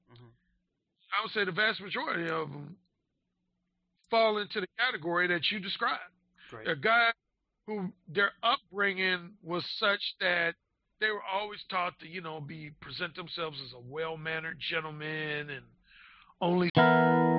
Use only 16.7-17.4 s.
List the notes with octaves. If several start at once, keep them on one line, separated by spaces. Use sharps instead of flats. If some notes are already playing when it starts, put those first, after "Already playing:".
E3 B3 E4 A#4